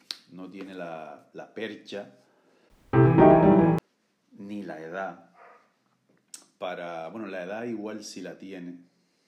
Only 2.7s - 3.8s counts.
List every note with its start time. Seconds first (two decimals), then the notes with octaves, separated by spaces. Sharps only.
2.93 A2 C3
3.05 E3
3.18 D#3 F#3 A3 D#4 G4
3.30 E3
3.43 A2 G3
3.50 F#3
3.59 E3